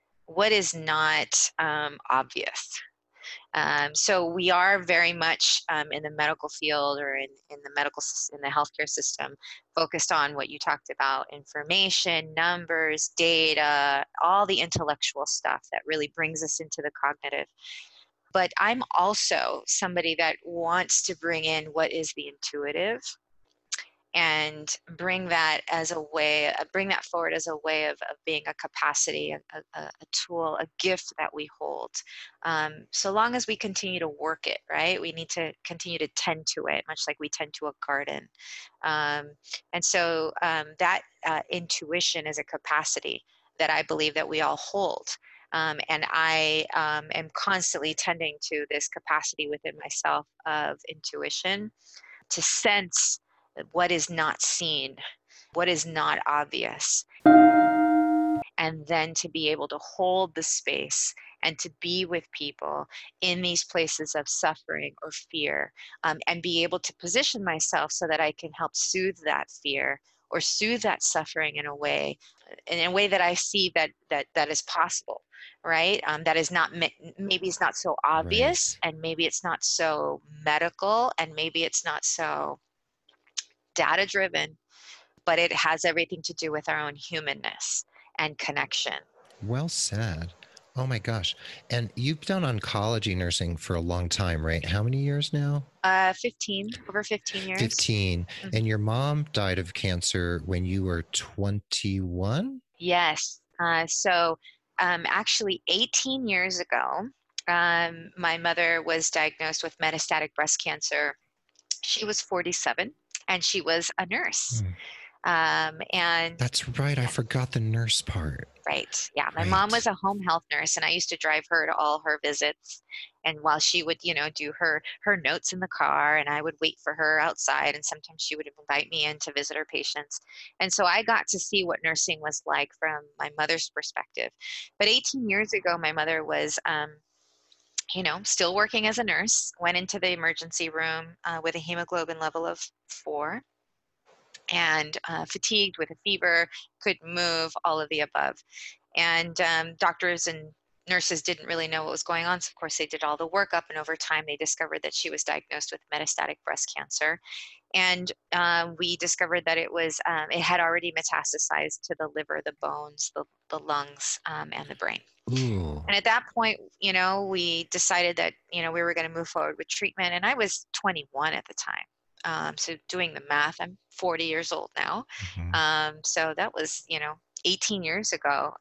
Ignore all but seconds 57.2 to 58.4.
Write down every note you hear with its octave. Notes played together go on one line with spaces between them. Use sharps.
D#4 F5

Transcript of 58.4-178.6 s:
and then to be able to hold the space and to be with people in these places of suffering or fear um, and be able to position myself so that I can help soothe that fear or soothe that suffering in a way in a way that i see that that that is possible right um, that is not maybe it's not so obvious right. and maybe it's not so medical and maybe it's not so data driven but it has everything to do with our own humanness and connection well said Oh my gosh. And you've done oncology nursing for a long time, right? How many years now? Uh, 15, over 15 years. 15. Mm-hmm. And your mom died of cancer when you were 21? Yes. Uh, so um, actually, 18 years ago, um, my mother was diagnosed with metastatic breast cancer. She was 47 and she was a nurse. Mm. Um, and that's right. I forgot the nurse part. Right. Yeah. My right. mom was a home health nurse, and I used to drive her to all her visits. And while she would, you know, do her her notes in the car, and I would wait for her outside, and sometimes she would invite me in to visit her patients. And so I got to see what nursing was like from my mother's perspective. But 18 years ago, my mother was. Um, you know, still working as a nurse, went into the emergency room uh, with a hemoglobin level of four and uh, fatigued with a fever, couldn't move, all of the above. And um, doctors and nurses didn't really know what was going on. So, of course, they did all the workup, and over time, they discovered that she was diagnosed with metastatic breast cancer. And um, we discovered that it was um, it had already metastasized to the liver, the bones, the, the lungs, um, and the brain. Ooh. And at that point, you know, we decided that you know we were going to move forward with treatment. And I was 21 at the time. Um, so doing the math, I'm 40 years old now. Mm-hmm. Um, so that was, you know, 18 years ago.